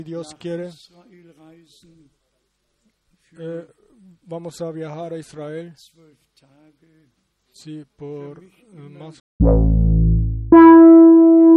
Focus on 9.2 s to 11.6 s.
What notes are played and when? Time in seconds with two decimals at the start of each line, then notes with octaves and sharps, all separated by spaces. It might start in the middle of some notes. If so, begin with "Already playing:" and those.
9.40 A1
10.52 E4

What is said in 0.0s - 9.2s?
Dios quiere, eh, vamos a viajar a Israel, sí, por eh, más